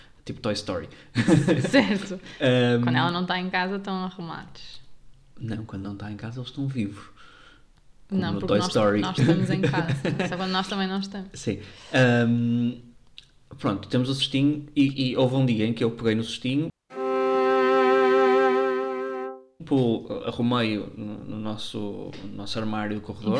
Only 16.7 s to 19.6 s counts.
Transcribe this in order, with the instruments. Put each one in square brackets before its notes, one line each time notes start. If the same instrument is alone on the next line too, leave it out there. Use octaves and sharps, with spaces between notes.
[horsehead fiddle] C4 G4